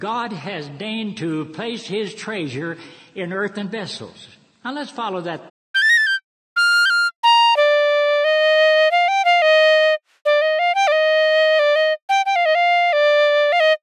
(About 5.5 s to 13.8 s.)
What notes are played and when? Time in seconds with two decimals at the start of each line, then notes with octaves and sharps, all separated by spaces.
5.75 G6
5.82 A6
5.90 A#6
5.97 A6
6.07 G6
6.56 F6
6.85 G6
6.90 F6
7.23 A#5
7.57 D5
8.24 D#5
8.91 F5
9.08 G5
9.25 F5
9.42 D#5
10.25 D5
10.42 D#5
10.59 F5
10.75 G5
10.87 D5
10.92 D#5
11.59 D5
11.76 D#5
12.09 G5
12.26 G5
12.36 F5
12.46 D#5
12.55 F5
12.93 D5
13.52 F5
13.60 D#5